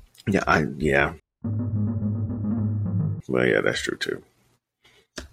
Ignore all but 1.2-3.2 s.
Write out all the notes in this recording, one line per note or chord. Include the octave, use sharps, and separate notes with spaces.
G#2 A#3
D4
B3
G#2 G#3
A#3
G#2 G#3
A#3
G#2 B3
G#3
A#3
G#2 G#3
G#2 F3
D#3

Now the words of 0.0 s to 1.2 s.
Yeah, I yeah.